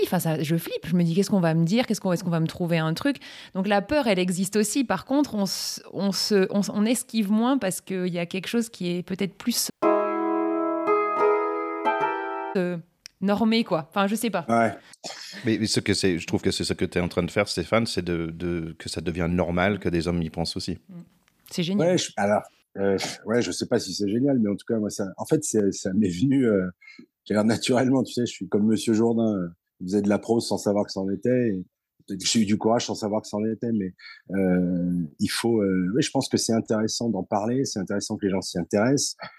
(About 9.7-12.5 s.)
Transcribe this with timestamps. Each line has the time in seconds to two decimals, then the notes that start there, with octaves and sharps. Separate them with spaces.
9.82 G#3 E4 F#4
10.87 G#4
11.16 G#4 A#4 B4 A#5
11.85 E5 G5 A5
12.00 G4 A#4 A5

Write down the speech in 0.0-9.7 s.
Enfin, ça, je flippe. Je me dis, qu'est-ce qu'on va me dire? Qu'est-ce qu'on, est-ce qu'on va me trouver un truc? Donc la peur, elle existe aussi. Par contre, on, on se, on, esquive moins parce qu'il y a quelque chose qui est peut-être plus